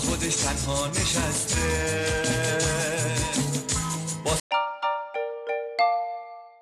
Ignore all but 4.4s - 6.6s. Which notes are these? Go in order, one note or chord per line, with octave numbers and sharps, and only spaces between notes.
D5 G5 A#5 D6 F6
D5 G5 A#5 D6 F6
A#4 D5 G5
A#4 D5 G5
F5 A5 D6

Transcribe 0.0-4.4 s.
خودش تنها نشسته. با